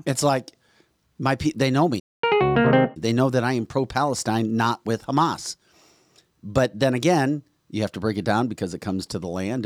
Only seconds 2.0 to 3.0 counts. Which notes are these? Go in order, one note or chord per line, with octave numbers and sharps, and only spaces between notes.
A#4
G#4
C#2 F#4
A#3
C3 D#3 G#3
C4